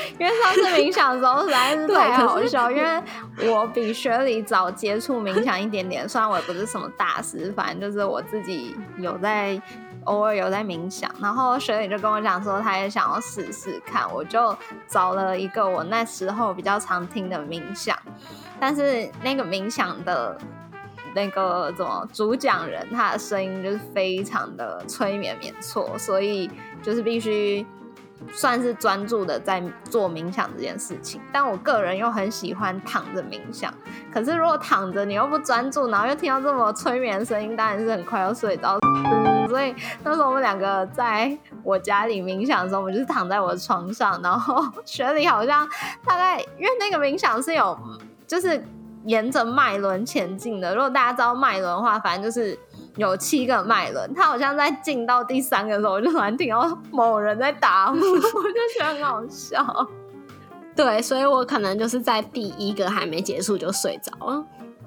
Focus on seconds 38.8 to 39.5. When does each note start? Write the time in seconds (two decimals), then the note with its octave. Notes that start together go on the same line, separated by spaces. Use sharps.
38.82 C#3 D6
39.05 G#5
39.11 A3
39.25 G5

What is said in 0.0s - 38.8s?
因为上次冥想的时候实在是太好笑，因为我比学里早接触冥想一点点，虽然我也不是什么大师，反正就是我自己有在偶尔有在冥想，然后学里就跟我讲说，他也想要试试看，我就找了一个我那时候比较常听的冥想，但是那个冥想的。那个怎么主讲人他的声音就是非常的催眠，没错，所以就是必须算是专注的在做冥想这件事情。但我个人又很喜欢躺着冥想，可是如果躺着你又不专注，然后又听到这么催眠的声音，当然是很快要睡着。